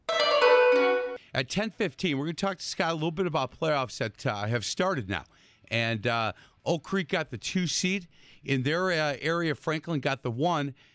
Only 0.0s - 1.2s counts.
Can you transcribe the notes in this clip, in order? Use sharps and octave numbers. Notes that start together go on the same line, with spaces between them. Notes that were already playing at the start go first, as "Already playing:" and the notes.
E5
D5
C#5
A3 B4
C#4 F#4